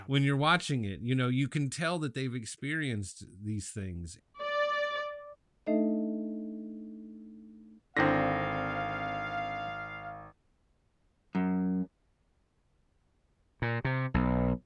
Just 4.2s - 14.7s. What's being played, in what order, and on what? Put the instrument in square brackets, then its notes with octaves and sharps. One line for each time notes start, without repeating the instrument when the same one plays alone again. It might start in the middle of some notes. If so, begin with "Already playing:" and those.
[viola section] D5
[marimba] A3 D4 D#4 A4 D#5 E5
[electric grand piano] G#1 A#6 [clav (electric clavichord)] D3 C4 [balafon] D4 E4 [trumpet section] F5
[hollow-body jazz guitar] F#2
[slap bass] A#2
C3
B1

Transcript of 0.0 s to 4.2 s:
when you're watching it. You know you can tell that they've experienced these things.